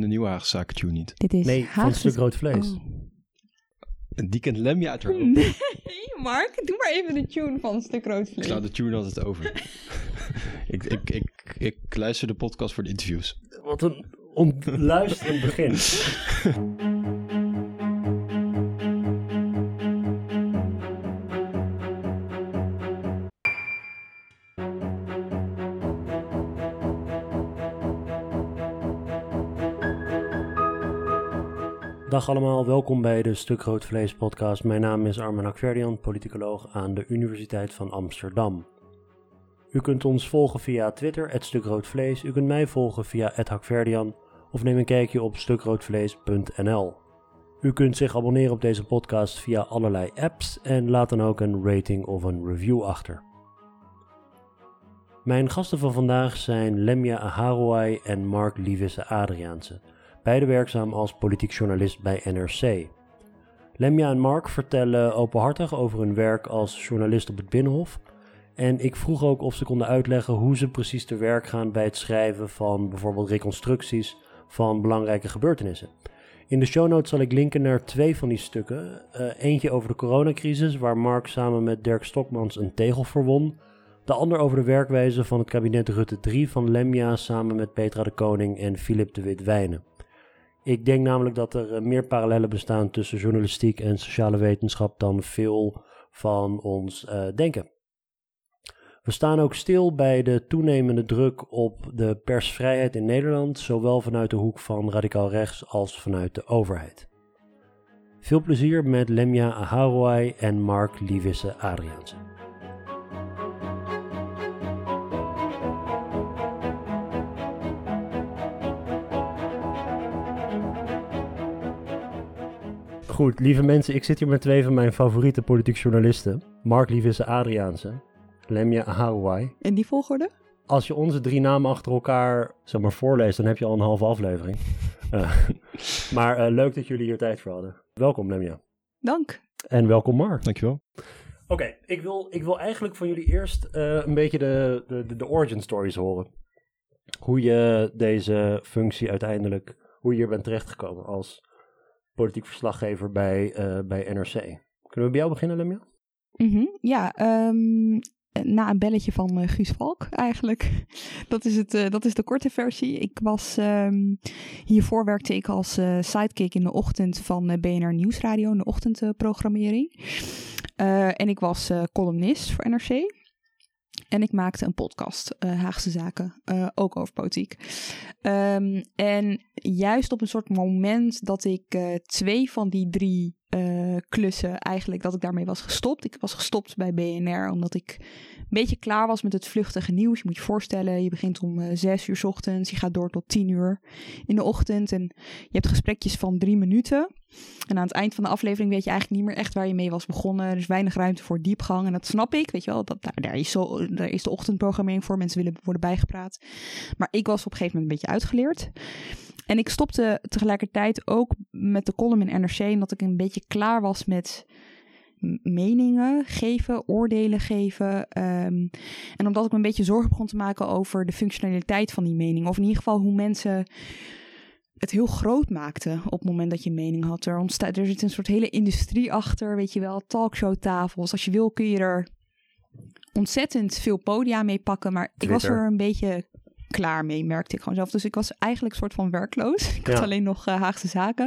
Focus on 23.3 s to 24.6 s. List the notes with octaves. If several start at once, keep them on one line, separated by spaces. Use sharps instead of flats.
D7